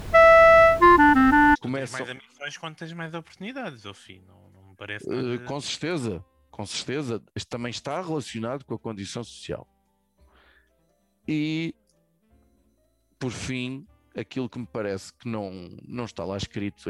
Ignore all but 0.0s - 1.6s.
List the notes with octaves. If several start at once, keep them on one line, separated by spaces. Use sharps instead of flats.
E5
F4
D4
C4
D4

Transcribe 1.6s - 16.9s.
tu começam- tens mais ambições quando tens mais oportunidades, ao fim. Não, não me parece Uh, nada... com certeza, com certeza, isto também está relacionado com a condição social. E por fim, aquilo que me parece que não, não está lá escrito